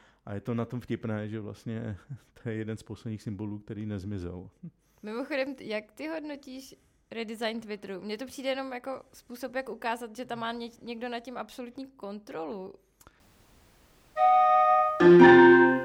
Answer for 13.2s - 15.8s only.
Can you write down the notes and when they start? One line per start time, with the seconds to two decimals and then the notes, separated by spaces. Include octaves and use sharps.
14.17 D#5 F#5
15.00 F3 F4
15.19 C3 C5 G5 A#5 A6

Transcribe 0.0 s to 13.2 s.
A je to na tom vtipné, že vlastně to je jeden z posledních symbolů, který nezmizel. Mimochodem, jak ty hodnotíš redesign Twitteru? Mně to přijde jenom jako způsob, jak ukázat, že tam má někdo nad tím absolutní kontrolu.